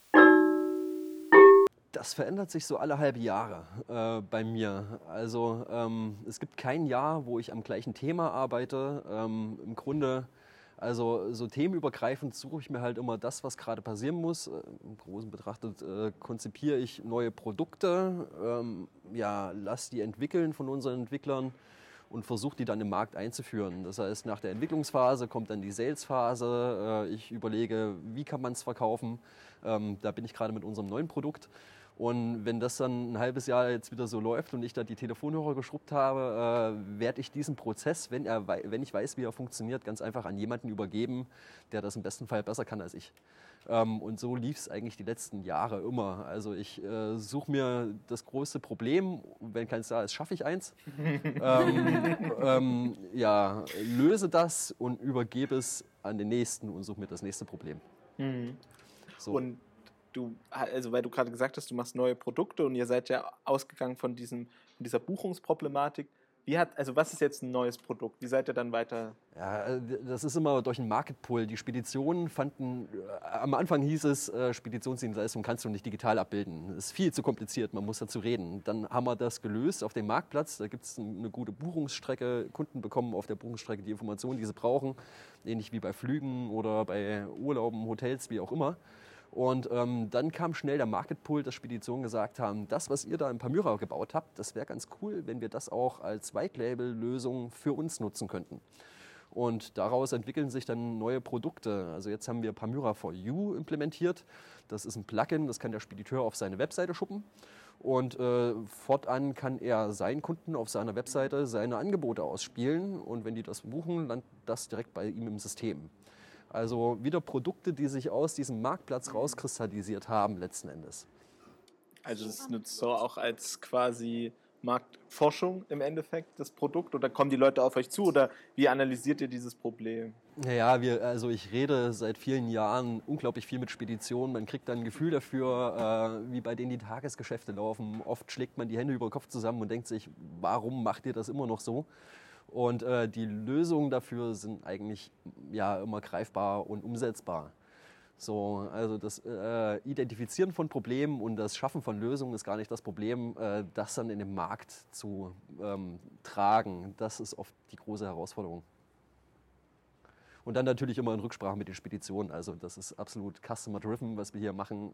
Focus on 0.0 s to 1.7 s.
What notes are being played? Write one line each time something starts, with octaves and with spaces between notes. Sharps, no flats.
D#4 F#4 D5 E6
E4 G4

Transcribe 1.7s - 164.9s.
das verändert sich so alle halbe Jahre äh, bei mir. Also ähm, es gibt kein Jahr, wo ich am gleichen Thema arbeite. Ähm, Im Grunde Also so themenübergreifend suche ich mir halt immer das, was gerade passieren muss. Äh, Im Großen betrachtet äh, konzipiere ich neue Produkte, ähm, ja, lass die entwickeln von unseren Entwicklern und versuche die dann im Markt einzuführen. Das heißt, nach der Entwicklungsphase kommt dann die Salesphase. Äh, ich überlege, wie kann man es verkaufen. Ähm, da bin ich gerade mit unserem neuen Produkt. Und wenn das dann ein halbes Jahr jetzt wieder so läuft und ich da die Telefonhörer geschrubbt habe, äh, werde ich diesen Prozess, wenn, er, wenn ich weiß, wie er funktioniert, ganz einfach an jemanden übergeben, der das im besten Fall besser kann als ich. Ähm, und so lief es eigentlich die letzten Jahre immer. Also ich äh, suche mir das größte Problem, wenn keins da ist, schaffe ich eins. ähm, ähm, ja, löse das und übergebe es an den nächsten und suche mir das nächste Problem. Mhm. So. Und du, also weil du gerade gesagt hast, du machst neue Produkte und ihr seid ja ausgegangen von, diesem, dieser Buchungsproblematik. Wie hat, also was ist jetzt ein neues Produkt? Wie seid ihr dann weiter? Ja, das ist immer durch einen Market Pull. Die Speditionen fanden, äh, am Anfang hieß es, äh, Speditionsdienstleistung kannst du nicht digital abbilden. Das ist viel zu kompliziert, man muss dazu reden. Dann haben wir das gelöst auf dem Marktplatz. Da gibt es eine gute Buchungsstrecke. Kunden bekommen auf der Buchungsstrecke die Informationen, die sie brauchen. Ähnlich wie bei Flügen oder bei Urlauben, Hotels, wie auch immer. Und ähm, dann kam schnell der Market Pull, dass Speditionen gesagt haben, das, was ihr da in Palmyra gebaut habt, das wäre ganz cool, wenn wir das auch als White-Label-Lösung für uns nutzen könnten. Und daraus entwickeln sich dann neue Produkte. Also jetzt haben wir Palmyra for You implementiert. Das ist ein Plugin, das kann der Spediteur auf seine Webseite schuppen. Und äh, fortan kann er seinen Kunden auf seiner Webseite seine Angebote ausspielen. Und wenn die das buchen, landet das direkt bei ihm im System. Also wieder Produkte, die sich aus diesem Marktplatz rauskristallisiert haben letzten Endes. Also das nutzt so auch als quasi Marktforschung im Endeffekt das Produkt oder kommen die Leute auf euch zu oder wie analysiert ihr dieses Problem? Naja, wir, also ich rede seit vielen Jahren unglaublich viel mit Speditionen. Man kriegt dann ein Gefühl dafür, äh, wie bei denen die Tagesgeschäfte laufen. Oft schlägt man die Hände über den Kopf zusammen und denkt sich, warum macht ihr das immer noch so? Und äh, die Lösungen dafür sind eigentlich ja immer greifbar und umsetzbar. So, also das äh, Identifizieren von Problemen und das Schaffen von Lösungen ist gar nicht das Problem, äh, das dann in den Markt zu ähm, tragen. Das ist oft die große Herausforderung. Und dann natürlich immer in Rücksprache mit den Speditionen. Also das ist absolut customer-driven, was wir hier machen.